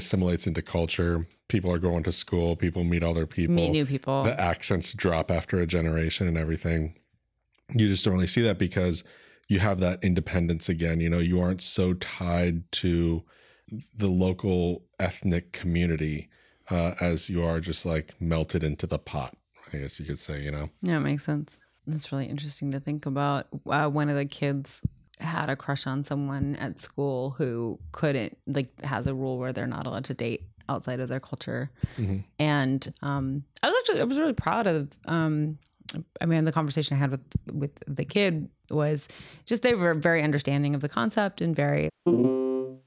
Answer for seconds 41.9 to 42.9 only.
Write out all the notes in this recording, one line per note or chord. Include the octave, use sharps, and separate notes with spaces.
F3
A#2
B2
C3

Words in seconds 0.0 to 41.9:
assimilates into culture, people are going to school, people meet other people, meet new people. The accents drop after a generation and everything you just don't really see that because you have that independence again. You know, you aren't so tied to the local ethnic community uh, as you are just like melted into the pot. I guess you could say, you know. Yeah, it makes sense. That's really interesting to think about. Uh, one of the kids had a crush on someone at school who couldn't like has a rule where they're not allowed to date outside of their culture. Mm-hmm. And um, I was actually I was really proud of um, I mean, the conversation I had with with the kid was just they were very understanding of the concept and very